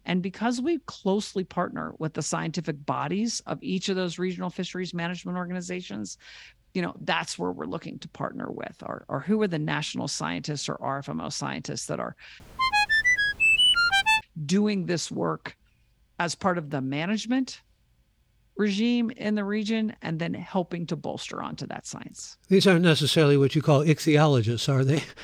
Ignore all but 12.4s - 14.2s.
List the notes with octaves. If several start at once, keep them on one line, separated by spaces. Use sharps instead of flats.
C6
G#5
A6
B6
G#6
E7
F#7
F6
G5
A5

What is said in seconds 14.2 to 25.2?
doing this work as part of the management regime in the region and then helping to bolster onto that science. These aren't necessarily what you call ichthyologists, are they?